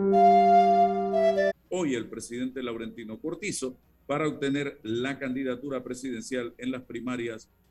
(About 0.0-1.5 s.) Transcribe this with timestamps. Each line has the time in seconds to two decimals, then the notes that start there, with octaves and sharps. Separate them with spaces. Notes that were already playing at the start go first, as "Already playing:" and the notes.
Already playing: G3
0.12 F5
1.13 E5
1.36 D5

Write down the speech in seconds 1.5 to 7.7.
hoy el presidente Laurentino Cortizo para obtener la candidatura presidencial en las primarias